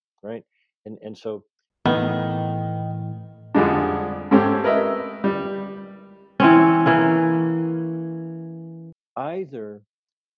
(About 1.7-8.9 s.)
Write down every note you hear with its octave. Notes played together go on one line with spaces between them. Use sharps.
A2 D#3 E3 A3 B3
F2 D3 G3 G#3 D4
G#2 A3 C4 C#4 G4
A#4 B4 D#5 E5
G3
E3 C4 C#4
E3 A#3 C#4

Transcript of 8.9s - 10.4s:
either